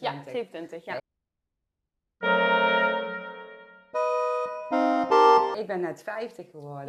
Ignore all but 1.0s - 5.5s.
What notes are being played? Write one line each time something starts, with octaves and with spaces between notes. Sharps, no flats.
F2 F#3 A3 A#4
B4 D#5
C4 D#4 F5
G4 A#4 A5 C6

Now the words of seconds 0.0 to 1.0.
Ja, 27. Ja, Ja.